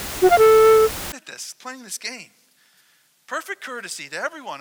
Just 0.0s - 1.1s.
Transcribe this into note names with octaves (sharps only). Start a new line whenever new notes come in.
F#4
F5
A4